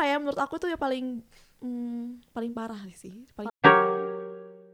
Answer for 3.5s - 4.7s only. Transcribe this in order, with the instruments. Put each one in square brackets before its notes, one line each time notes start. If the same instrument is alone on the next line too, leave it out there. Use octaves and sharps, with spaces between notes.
[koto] F#3 G4 A#4 C#5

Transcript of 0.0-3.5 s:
ya menurut aku tuh ya paling Hmm, paling parah sih, paling,